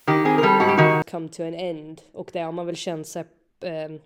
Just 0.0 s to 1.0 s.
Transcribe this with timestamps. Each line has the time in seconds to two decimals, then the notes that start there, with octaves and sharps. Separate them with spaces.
0.07 D#3 G4
0.25 C4 G#4
0.38 A#4
0.43 G3 A4
0.60 G#2 F#4
0.68 G4
0.77 D#3 F#4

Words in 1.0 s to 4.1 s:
come to an end och det har man väl känt, sig, eh,